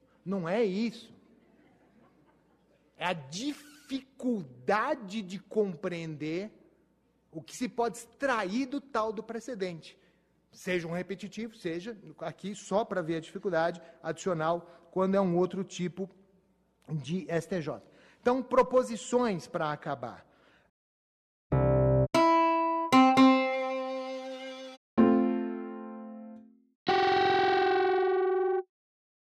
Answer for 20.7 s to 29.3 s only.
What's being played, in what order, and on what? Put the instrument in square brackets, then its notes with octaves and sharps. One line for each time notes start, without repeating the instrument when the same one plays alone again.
[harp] C2
[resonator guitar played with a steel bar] E4
C4
C4
[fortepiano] A3 C4 F4
[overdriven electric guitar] F#4 G4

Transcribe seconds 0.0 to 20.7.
Não é isso. É a dificuldade de compreender o que se pode extrair do tal do precedente. Seja um repetitivo, seja aqui só para ver a dificuldade adicional quando é um outro tipo de STJ. Então, proposições para acabar.